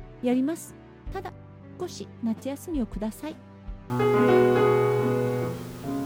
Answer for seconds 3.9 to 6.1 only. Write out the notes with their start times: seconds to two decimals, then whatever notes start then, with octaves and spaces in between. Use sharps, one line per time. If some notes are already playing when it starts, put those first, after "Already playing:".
Already playing: B2
3.99 G#4
4.14 G#3 B3
4.28 F#4
4.56 B2 G#4
4.99 G#3 B3
5.41 F2
5.83 C#3 G#3